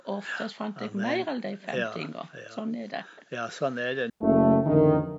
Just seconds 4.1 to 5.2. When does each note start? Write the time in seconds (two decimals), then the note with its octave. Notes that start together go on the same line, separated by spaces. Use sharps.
4.21 F#1 A3
4.66 A1 F2 D3 D#3